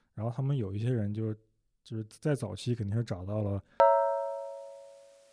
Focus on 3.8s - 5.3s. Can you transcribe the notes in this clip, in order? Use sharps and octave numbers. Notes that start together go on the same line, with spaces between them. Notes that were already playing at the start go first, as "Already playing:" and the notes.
Already playing: C#5 E5 A#5 E6 G6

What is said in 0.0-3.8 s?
然后他们有一些人就就是在早期肯定是找到了